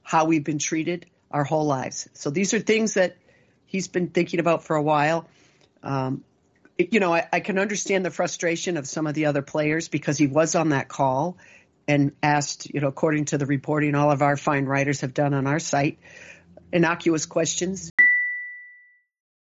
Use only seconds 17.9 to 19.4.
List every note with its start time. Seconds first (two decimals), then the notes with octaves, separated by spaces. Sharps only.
17.99 B6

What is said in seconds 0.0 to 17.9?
how we've been treated our whole lives. So these are things that he's been thinking about for a while. Um, it, you know, I, I, can understand the frustration of some of the other players because he was on that call and asked, you know, according to the reporting all of our fine writers have done on our site, innocuous questions,